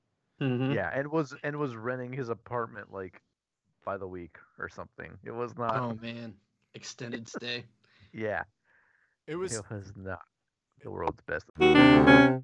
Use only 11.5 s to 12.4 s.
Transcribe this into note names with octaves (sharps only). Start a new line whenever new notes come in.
D#2 F#4
C3 D4
D2
C3 C#4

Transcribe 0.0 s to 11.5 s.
Mhm. Yeah, and was and was renting his apartment like by the week or something. It was not. Oh man, extended stay. Yeah, It was it was not the world's best.